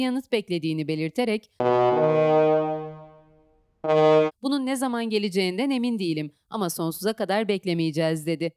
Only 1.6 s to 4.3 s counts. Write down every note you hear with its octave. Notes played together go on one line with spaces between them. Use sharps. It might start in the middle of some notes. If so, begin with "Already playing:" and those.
Already playing: B2
D#3
D#3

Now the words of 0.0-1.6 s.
yanıt beklediğini belirterek